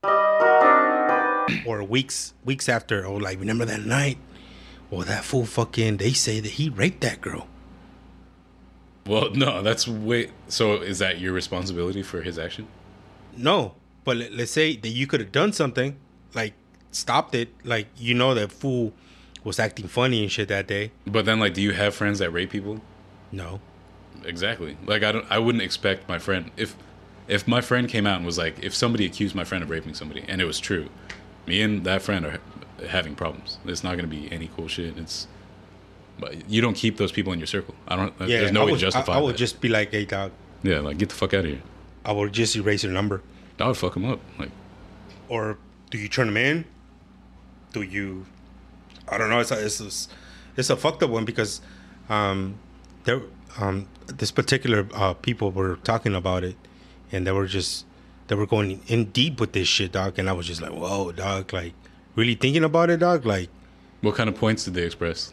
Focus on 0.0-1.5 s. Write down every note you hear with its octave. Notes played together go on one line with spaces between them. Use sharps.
G3 D#5
F#4 A#4
C4 D4 D#4
B4 G5 D6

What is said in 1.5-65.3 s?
or weeks weeks after, or like, remember that night, well that fool fucking, they say that he raped that girl. Well, no, that's way. So is that your responsibility for his action? No, but let, let's say that you could have done something, like stopped it, like you know that fool was acting funny and shit that day. But then, like, do you have friends that rape people? No. Exactly. Like, I don't. I wouldn't expect my friend if if my friend came out and was like, if somebody accused my friend of raping somebody and it was true, me and that friend are having problems. It's not going to be any cool shit. It's. But you don't keep those people in your circle. I don't. Yeah, there's no I way would, to justify I, I would that. just be like, hey, dog, yeah, like get the fuck out of here. I would just erase your number. I would fuck him up. Like, Or do you turn them in? Do you? I don't know. It's a, it's a, it's a fucked up one because um, there um, this particular uh, people were talking about it, and they were just they were going in deep with this shit, dog. And I was just like, whoa, dog, like really thinking about it, dog. Like, what kind of points did they express?